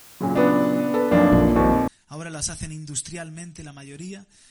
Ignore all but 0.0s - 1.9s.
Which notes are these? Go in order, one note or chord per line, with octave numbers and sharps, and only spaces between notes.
A#2 C#3 F#3
B3 D4
A4 B4
F#1 B1 F2 A#3 D4
A#1 A#2
D#2 C4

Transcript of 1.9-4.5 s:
ahora las hacen industrialmente la mayoría,